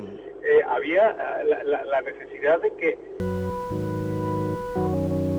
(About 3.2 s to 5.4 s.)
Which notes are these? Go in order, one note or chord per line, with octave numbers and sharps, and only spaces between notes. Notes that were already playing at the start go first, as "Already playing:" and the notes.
Already playing: F#2 F#3 B4
G#2 D#3 F#3
F#2 D#3 F#3 F#4
C#4
C#4